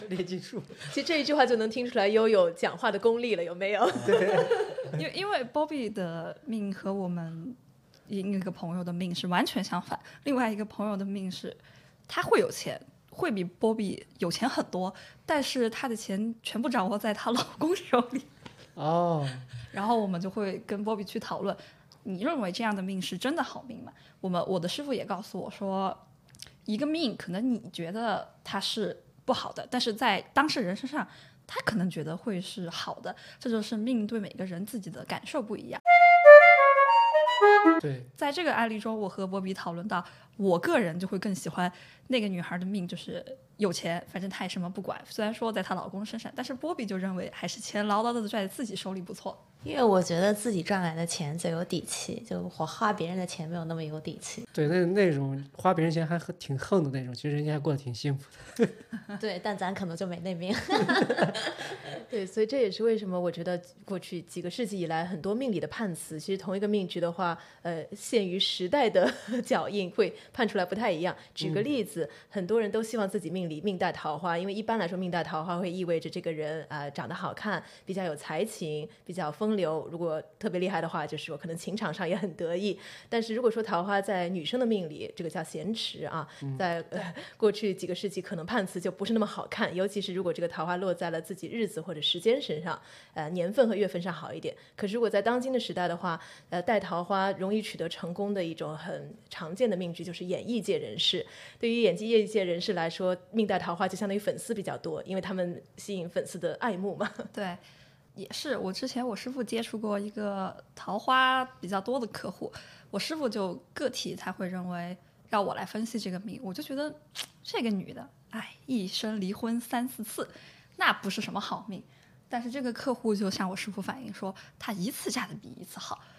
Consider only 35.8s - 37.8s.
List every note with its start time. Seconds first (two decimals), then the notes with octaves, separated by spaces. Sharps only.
35.86 F5
35.99 F5
36.24 D5
36.40 F5
36.57 C#5
36.74 C#5
36.87 A#5
37.13 D#5
37.26 B5
37.41 G#4
37.64 E4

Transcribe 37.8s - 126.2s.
对，在这个案例中，我和波比讨论到，我个人就会更喜欢那个女孩的命，就是有钱，反正她也什么不管。虽然说在她老公身上，但是波比就认为还是钱牢牢的拽在自己手里不错。因为我觉得自己赚来的钱最有底气，就我花别人的钱没有那么有底气。对，那那种花别人钱还很挺横的那种，其实人家还过得挺幸福的。对，但咱可能就没那命。对，所以这也是为什么我觉得过去几个世纪以来，很多命理的判词，其实同一个命局的话，呃，限于时代的脚印，会判出来不太一样。举个例子，很多人都希望自己命里命带桃花，因为一般来说，命带桃花会意味着这个人啊、呃长得好看，比较有才情，比较风流。如果特别厉害的话，就是说可能情场上也很得意。但是如果说桃花在女生的命里，这个叫闲池啊，在、呃、过去几个世纪，可能判词就不是那么好看，尤其是如果这个桃花落在了自己日子或者时间身上，呃，年份和月份上好一点。可是如果在当今的时代的话，呃，带桃花容易取得成功的一种很常见的命局就是演艺界人士。对于演技业界人士来说，命带桃花就相当于粉丝比较多，因为他们吸引粉丝的爱慕嘛。对，也是我之前我师傅接触过一个桃花比较多的客户，我师傅就个体他会认为让我来分析这个命，我就觉得这个女的，哎，一生离婚三四次，那不是什么好命。但是这个客户就向我师傅反映说，她一次嫁的比一次好，